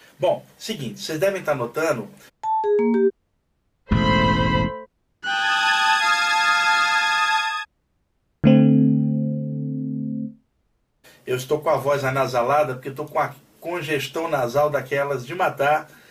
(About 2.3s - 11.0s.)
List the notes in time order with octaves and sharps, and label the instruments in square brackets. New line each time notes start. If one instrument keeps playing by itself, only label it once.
[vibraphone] A5
G#4
A#3
G4
[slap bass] E1 A1 G#2 [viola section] A3 C5 B5
[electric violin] G5 F#6 [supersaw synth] A5 D#6 G#6
[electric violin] F5 F6
[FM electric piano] D3 A3 C4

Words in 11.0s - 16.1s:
eu estou com a voz anasalada porque estou com a congestão nasal daquelas de matar